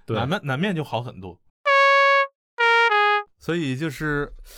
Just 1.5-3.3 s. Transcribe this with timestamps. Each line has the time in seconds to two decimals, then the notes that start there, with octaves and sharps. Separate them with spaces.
1.67 C#5
2.59 A#4
2.89 G#4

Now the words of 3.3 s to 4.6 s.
所以就是，